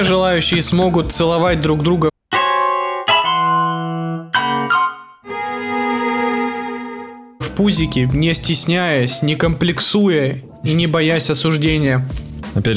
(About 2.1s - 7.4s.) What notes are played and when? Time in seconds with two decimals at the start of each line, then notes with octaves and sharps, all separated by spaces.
2.33 F#4 G4 C5 C#5 G#5
3.08 G#4 E5 A5 B5
3.24 E3 F#5 C6
4.35 C#3 A#3 F#5 B5 G6
4.70 F#5 C6 D#6 F6
5.27 B3 G#4 A#4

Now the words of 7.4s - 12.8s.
в пузики, не стесняясь, не комплексуя и не боясь осуждения. Опять